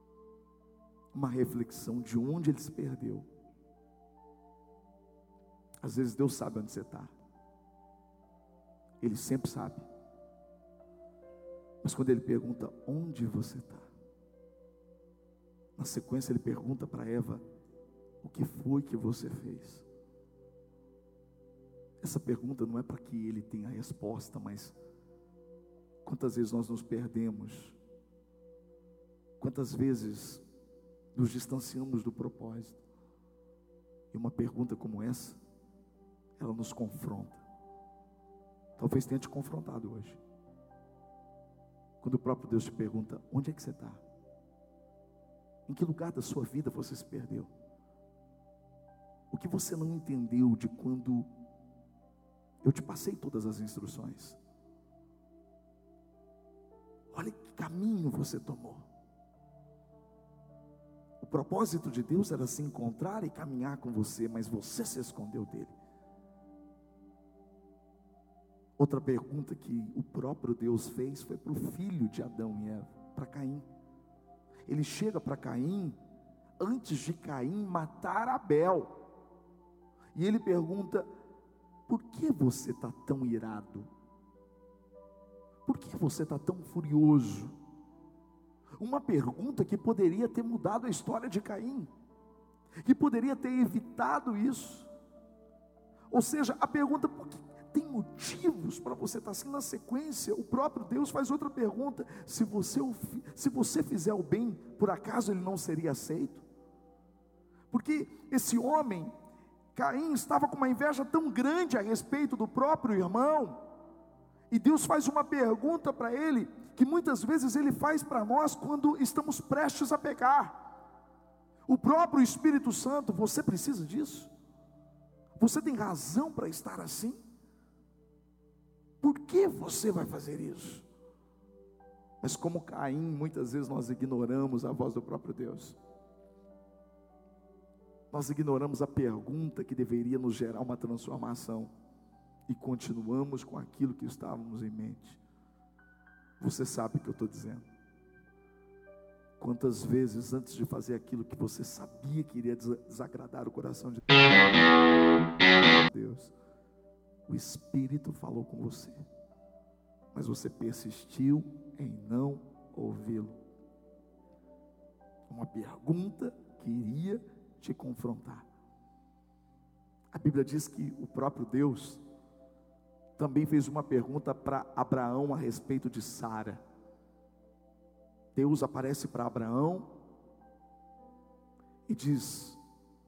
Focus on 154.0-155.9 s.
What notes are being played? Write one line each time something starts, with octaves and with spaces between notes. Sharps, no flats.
C#3
G2
E2
F#2
E2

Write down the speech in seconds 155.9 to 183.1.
Deus, o Espírito falou com você, mas você persistiu em não ouvi-lo. Uma pergunta que iria te confrontar. A Bíblia diz que o próprio Deus também fez uma pergunta para Abraão a respeito de Sara. Deus aparece para Abraão e diz: